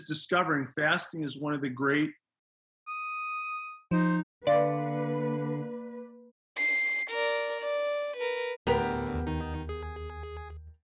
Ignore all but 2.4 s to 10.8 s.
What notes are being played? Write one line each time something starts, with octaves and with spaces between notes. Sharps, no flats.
D#6
F3 D#4 C5
D3 A#3 B4 D5 F5 C6
C7
A#4 D5
D5
A#4 B4
D2 A2 D3 B3 G4 A#4
D#2
D#3 D#4
G#4